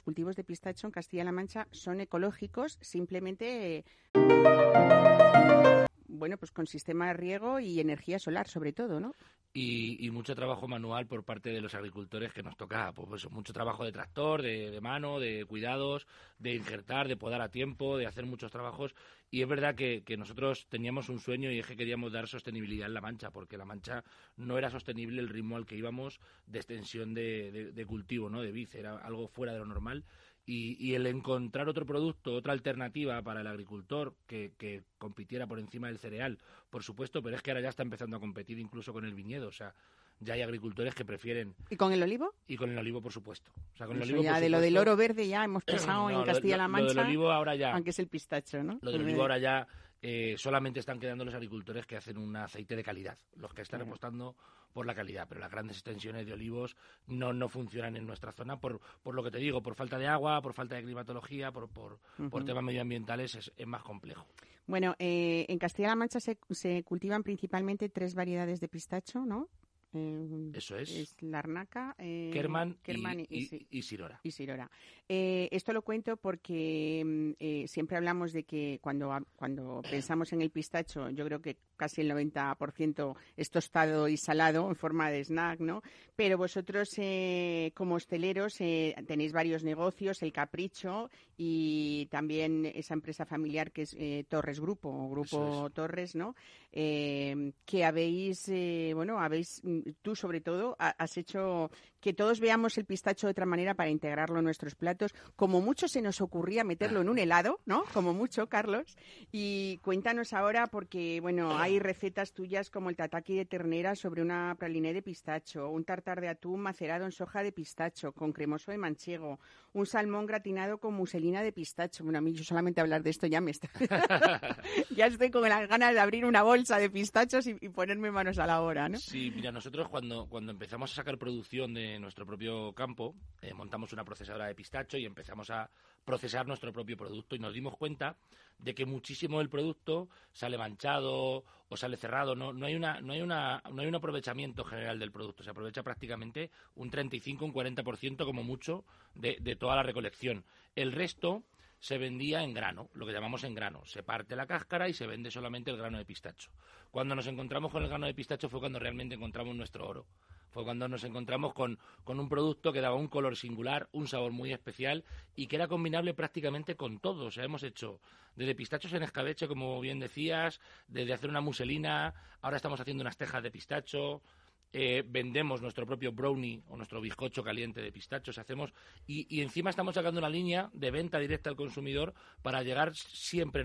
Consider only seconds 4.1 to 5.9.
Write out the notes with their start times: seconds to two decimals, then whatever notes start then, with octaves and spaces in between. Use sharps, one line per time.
4.15 C3 D#3 G4
4.30 A#4
4.45 D#5
4.59 D5
4.74 C3 F3 F5
4.90 D#5
5.05 D#5
5.19 D#5
5.34 C3 D#3 F5
5.49 D5
5.64 C5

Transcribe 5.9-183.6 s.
bueno, pues con sistema de riego y energía solar sobre todo, ¿no? Y, mucho trabajo manual por parte de los agricultores que nos toca, pues, pues mucho trabajo de tractor, de, mano, de cuidados, de injertar, de podar a tiempo, de hacer muchos trabajos. Y es verdad que, nosotros teníamos un sueño y es que queríamos dar sostenibilidad en La Mancha, porque La Mancha no era sostenible el ritmo al que íbamos de extensión de, cultivo, ¿no? De vid, era algo fuera de lo normal Y, y el encontrar otro producto, otra alternativa para el agricultor que, que compitiera por encima del cereal, por supuesto, pero es que ahora ya está empezando a competir incluso con el viñedo. O sea, ya hay agricultores que prefieren. ¿Y con el olivo? Y con el olivo, por supuesto. O sea, con el olivo, ya por de lo del oro verde ya hemos pasado No, en Castilla-La lo- Lo Mancha, del olivo ahora ya. aunque es el pistacho, ¿no? Lo del olivo ahora ya eh, solamente están quedando los agricultores que hacen un aceite de calidad, los que están apostando por la calidad, pero las grandes extensiones de olivos no, no funcionan en nuestra zona por, por lo que te digo, por falta de agua, por falta de climatología, por, por, temas medioambientales es, es más complejo. Bueno, eh, en Castilla-La Mancha se, se cultivan principalmente tres variedades de pistacho, ¿no? Eh, Eso es. Es la arnaca, eh, Kerman, Kerman y, y- y- sí. y Sirora. y Sirora. Eh, esto lo cuento porque mm, eh, siempre hablamos de que cuando, cuando pensamos en el pistacho, yo creo que casi el 90% es tostado y salado en forma de snack, ¿no? Pero vosotros, eh, como hosteleros, eh, tenéis varios negocios, el Capricho y también esa empresa familiar que es eh, Torres Grupo, o Grupo es. Torres, ¿no? Eh, que habéis, eh, bueno, habéis, mm, tú sobre todo, ha- has hecho que todos veamos el pistacho de otra manera para integrarlo en nuestros platos. Como mucho se nos ocurría meterlo en un helado, ¿no? Como mucho, Carlos. Y cuéntanos ahora, porque, bueno, hay recetas tuyas como el tataki de ternera sobre una praliné de pistacho, un tartar de atún macerado en soja de pistacho con cremoso de manchego, un salmón gratinado con muselina de pistacho. Bueno, a mí yo solamente hablar de esto ya me está... ya estoy con las ganas de abrir una bolsa de pistachos y, y ponerme manos a la obra, ¿no? Sí, mira, nosotros cuando, cuando empezamos a sacar producción de nuestro propio campo, eh, montamos una procesadora de pistacho y empezamos a procesar nuestro propio producto y nos dimos cuenta de que muchísimo del producto sale manchado o sale cerrado, no, no hay una no hay una no hay un aprovechamiento general del producto, se aprovecha prácticamente un 35 un 40% como mucho de, de toda la recolección. El resto se vendía en grano, lo que llamamos en grano. Se parte la cáscara y se vende solamente el grano de pistacho. Cuando nos encontramos con el grano de pistacho fue cuando realmente encontramos nuestro oro. Fue cuando nos encontramos con, con un producto que daba un color singular, un sabor muy especial y que era combinable prácticamente con todo. O sea, hemos hecho desde pistachos en escabeche, como bien decías, desde hacer una muselina, ahora estamos haciendo unas tejas de pistacho, eh, vendemos nuestro propio brownie o nuestro bizcocho caliente de pistachos, hacemos y, y encima estamos sacando una línea de venta directa al consumidor para llegar siempre,